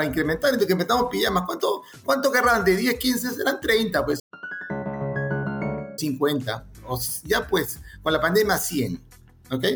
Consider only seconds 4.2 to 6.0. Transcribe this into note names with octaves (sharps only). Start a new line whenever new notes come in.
F6
F#6
G#6
A6
C#2 B6
C#2
B6
C#3
C#3 G#6
C#2 F#6
C#2 F6
D2 C#7
C#7